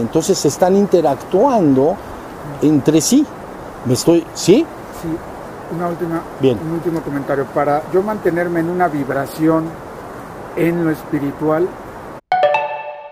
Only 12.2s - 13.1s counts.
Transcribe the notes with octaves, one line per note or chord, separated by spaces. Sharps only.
F#5
D5
A5